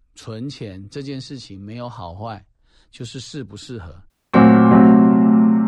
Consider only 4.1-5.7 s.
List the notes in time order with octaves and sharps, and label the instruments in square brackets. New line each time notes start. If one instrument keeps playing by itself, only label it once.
[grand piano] A#2 F#3 C4 [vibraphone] A3
[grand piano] C3 F#3 C4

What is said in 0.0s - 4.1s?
存钱这件事情没有好坏，就是适不适合。